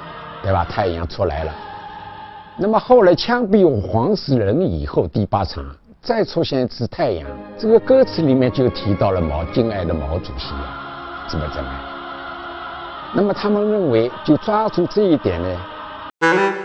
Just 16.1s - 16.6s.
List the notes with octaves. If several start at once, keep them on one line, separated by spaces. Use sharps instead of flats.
E3
F#3
G3